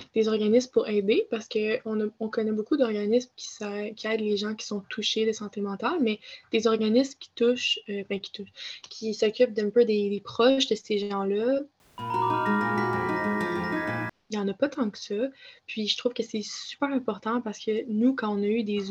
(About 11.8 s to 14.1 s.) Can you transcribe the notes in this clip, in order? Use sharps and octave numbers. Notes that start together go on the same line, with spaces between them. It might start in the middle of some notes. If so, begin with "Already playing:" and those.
A#2 B5
F#4 A#5
D6
D#4 F6
G#3 A#6
A#2 A#6
F#4 B6
F2 A#6
D#4
A#6
G#3
F3 A#6
F2 B6
A#6
D#4 G#6
A#2